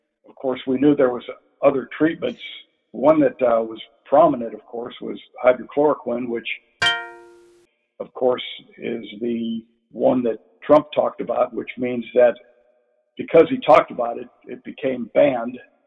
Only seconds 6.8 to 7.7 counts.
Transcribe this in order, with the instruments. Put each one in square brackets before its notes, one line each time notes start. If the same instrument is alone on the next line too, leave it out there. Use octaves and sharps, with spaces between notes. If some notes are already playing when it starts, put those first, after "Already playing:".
[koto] F4 A#4 [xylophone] G6 A#6 G7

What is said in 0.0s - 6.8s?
of course we knew there was other treatments. One that uh, was prominent, of course, was hydrochloroquine, which